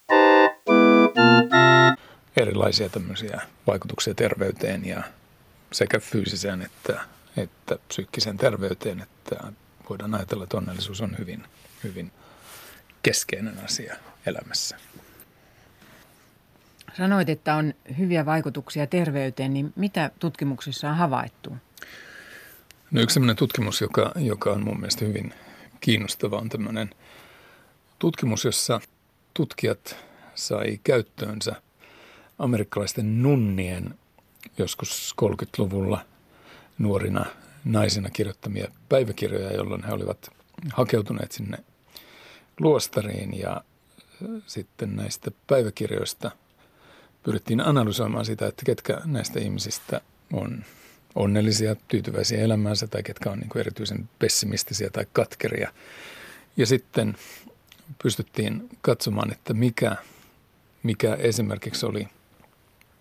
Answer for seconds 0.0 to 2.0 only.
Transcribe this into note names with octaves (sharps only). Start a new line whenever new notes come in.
D#4 G4 B4 C5 A5 A#5
G#3 B3 E4 B4 D6
B2 A#3 F4 A5 F6
C3 F4 E5 F5 A5 A#6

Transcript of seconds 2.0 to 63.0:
erilaisia tämmöisiä vaikutuksia terveyteen ja sekä fyysiseen että, että psyykkiseen terveyteen, että voidaan ajatella, että onnellisuus on hyvin, hyvin keskeinen asia elämässä. Sanoit, että on hyviä vaikutuksia terveyteen, niin mitä tutkimuksissa on havaittu? No yksi sellainen tutkimus, joka, joka on mun mielestä hyvin kiinnostava, on tämmöinen tutkimus, jossa tutkijat sai käyttöönsä amerikkalaisten nunnien joskus 30-luvulla nuorina naisina kirjoittamia päiväkirjoja, jolloin he olivat hakeutuneet sinne luostariin ja sitten näistä päiväkirjoista pyrittiin analysoimaan sitä, että ketkä näistä ihmisistä on onnellisia, tyytyväisiä elämäänsä tai ketkä on niin kuin erityisen pessimistisiä tai katkeria. Ja sitten pystyttiin katsomaan, että mikä, mikä esimerkiksi oli,